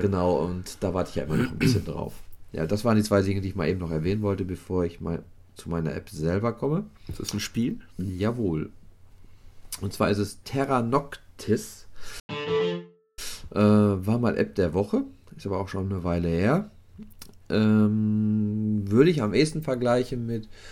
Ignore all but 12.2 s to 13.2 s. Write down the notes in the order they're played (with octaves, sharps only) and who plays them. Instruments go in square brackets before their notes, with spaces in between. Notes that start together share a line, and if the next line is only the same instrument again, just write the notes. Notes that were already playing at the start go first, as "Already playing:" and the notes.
[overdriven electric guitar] D3
[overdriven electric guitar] E3 [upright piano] A4
[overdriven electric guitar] F3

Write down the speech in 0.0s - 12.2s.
Genau, und da warte ich ja immer noch ein bisschen drauf. Ja, das waren die zwei Dinge, die ich mal eben noch erwähnen wollte, bevor ich mal zu meiner App selber komme. Das ist ein Spiel? Jawohl. Und zwar ist es Terra Noctis.